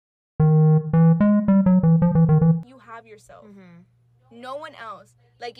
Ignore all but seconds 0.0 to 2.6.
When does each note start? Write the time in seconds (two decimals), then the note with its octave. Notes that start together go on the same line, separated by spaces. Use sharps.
0.40 D#3
0.93 E3
1.20 G#3
1.48 G3
1.66 F#3
1.83 E3
2.02 F3
2.15 E3
2.29 D#3
2.41 E3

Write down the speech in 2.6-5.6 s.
you have yourself. Mm-hmm. No one else. Like